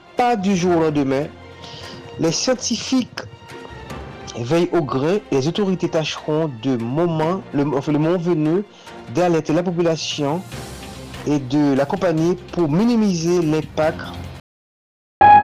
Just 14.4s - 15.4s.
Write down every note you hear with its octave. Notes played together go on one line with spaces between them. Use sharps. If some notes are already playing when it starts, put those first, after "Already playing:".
G#5